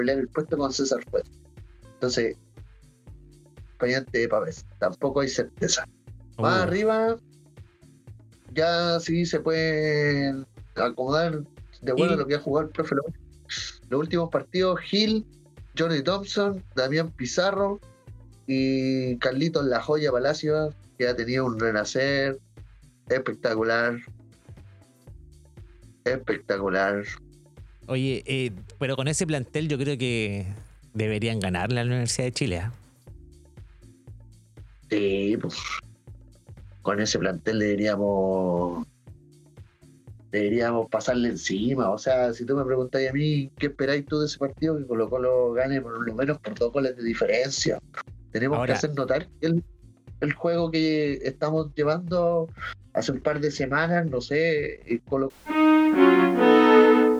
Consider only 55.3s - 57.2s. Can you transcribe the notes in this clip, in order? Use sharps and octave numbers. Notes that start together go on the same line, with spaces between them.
D#4
F#3 C#4 F4
B3 D#4 A4